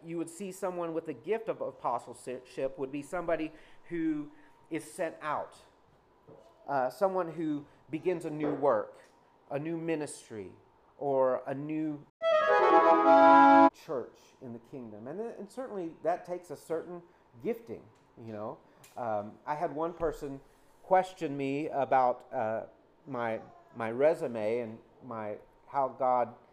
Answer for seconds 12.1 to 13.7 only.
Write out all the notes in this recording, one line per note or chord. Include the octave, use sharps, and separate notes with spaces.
E5
D#5
C#5
G#4 B4
F#4 A4
E4 G#4
E4 G#4
C#4 E4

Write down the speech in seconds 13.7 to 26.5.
church in the kingdom. And, and certainly that takes a certain gifting, you know. Um, I had one person question me about uh, my, my resume and my, how God